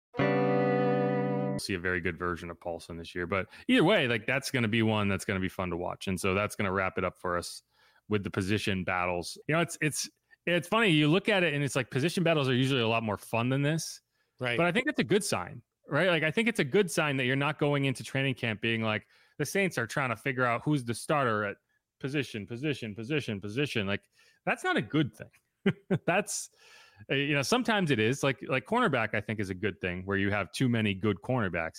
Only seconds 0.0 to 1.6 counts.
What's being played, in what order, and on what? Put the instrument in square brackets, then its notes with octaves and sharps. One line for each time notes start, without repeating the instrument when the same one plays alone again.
[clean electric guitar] C#3 G3 D4 [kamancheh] B3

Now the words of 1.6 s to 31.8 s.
see a very good version of Paulson this year. But either way, like that's going to be one that's going to be fun to watch. And so that's going to wrap it up for us with the position battles. You know, it's, it's, it's funny. You look at it and it's like position battles are usually a lot more fun than this. Right. But I think that's a good sign, right? Like I think it's a good sign that you're not going into training camp being like, the Saints are trying to figure out who's the starter at position, position, position, position. Like that's not a good thing. that's uh, you know sometimes it is like like cornerback. I think is a good thing where you have too many good cornerbacks.